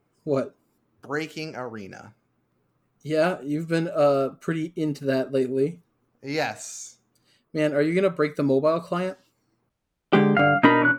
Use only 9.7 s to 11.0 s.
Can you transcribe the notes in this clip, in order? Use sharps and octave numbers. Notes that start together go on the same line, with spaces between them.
D3 G#3 G4
G2 D3 F5
B2 D4 D#4 A#4 A#5 B5
E3 C#4 F#6